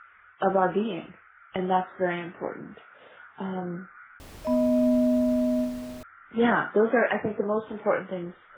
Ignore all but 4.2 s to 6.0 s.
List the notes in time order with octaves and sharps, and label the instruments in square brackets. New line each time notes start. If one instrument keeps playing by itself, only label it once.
[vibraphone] B3 D#5